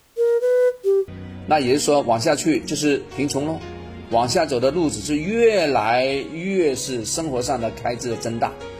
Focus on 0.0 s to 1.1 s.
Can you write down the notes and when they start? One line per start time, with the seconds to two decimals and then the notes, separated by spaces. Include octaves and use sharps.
0.17 A#4
0.41 B4
0.85 G4